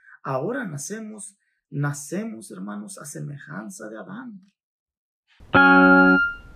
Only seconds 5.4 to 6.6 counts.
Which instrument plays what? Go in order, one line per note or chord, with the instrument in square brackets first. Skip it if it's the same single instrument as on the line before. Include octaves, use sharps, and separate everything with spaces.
[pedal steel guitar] F#3 C#4 G#5 [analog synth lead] F6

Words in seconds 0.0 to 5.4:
ahora nacemos, nacemos, hermanos, a semejanza de Adán.